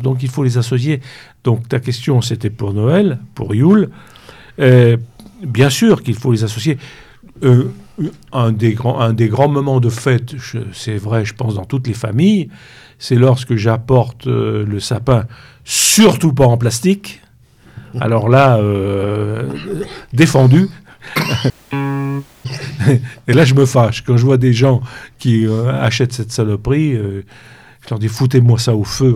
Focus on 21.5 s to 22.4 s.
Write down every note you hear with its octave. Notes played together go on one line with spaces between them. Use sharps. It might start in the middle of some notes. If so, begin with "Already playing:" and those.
C#3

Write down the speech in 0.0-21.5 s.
Donc il faut les associer. Donc ta question, c'était pour Noël, pour Yule. Euh, bien sûr qu'il faut les associer. Un, des grands, un des grands moments de fête, c'est vrai, je pense, dans toutes les familles, c'est lorsque j'apporte le sapin, surtout pas en plastique. Alors là, défendu.